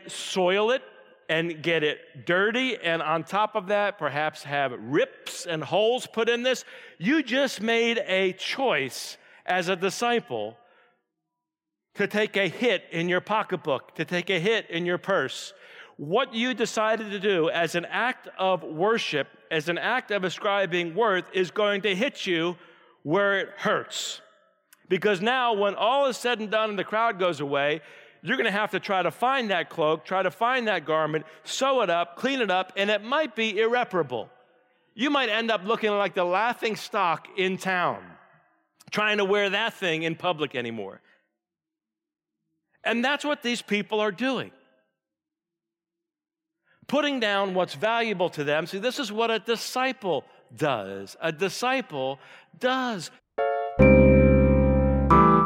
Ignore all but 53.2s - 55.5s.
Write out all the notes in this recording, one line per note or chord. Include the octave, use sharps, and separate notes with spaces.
A4 C#5 F5
C#2 G3 C4 D#4 C5 D7
E3 G3 A3 B5 D6 E6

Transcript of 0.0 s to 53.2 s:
soil it and get it dirty, and on top of that, perhaps have rips and holes put in this. You just made a choice as a disciple to take a hit in your pocketbook, to take a hit in your purse. What you decided to do as an act of worship, as an act of ascribing worth, is going to hit you where it hurts. Because now, when all is said and done and the crowd goes away, you're going to have to try to find that cloak, try to find that garment, sew it up, clean it up, and it might be irreparable. You might end up looking like the laughing stock in town, trying to wear that thing in public anymore. And that's what these people are doing. Putting down what's valuable to them. See, this is what a disciple does. A disciple does